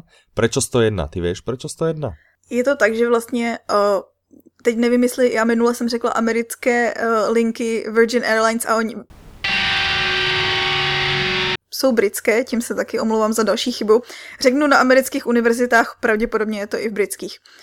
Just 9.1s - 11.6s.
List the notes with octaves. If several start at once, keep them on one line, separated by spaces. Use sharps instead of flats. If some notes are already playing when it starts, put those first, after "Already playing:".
F#3 G4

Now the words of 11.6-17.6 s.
jsou britské, tím se taky omlouvám za další chybu. Řeknu na amerických univerzitách, pravděpodobně je to i v britských.